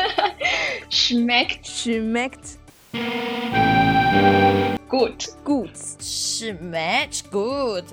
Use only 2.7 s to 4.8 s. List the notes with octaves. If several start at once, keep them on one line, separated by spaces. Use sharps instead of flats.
A#3 B3
A1 A#2 B3 G5
G2 A#3 C#4